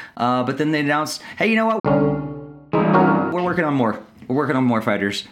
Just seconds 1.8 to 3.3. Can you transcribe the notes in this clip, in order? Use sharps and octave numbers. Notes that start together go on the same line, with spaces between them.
C2 D3 C#4
G2 E3 G#3 D#4
C#4 F#4 A#4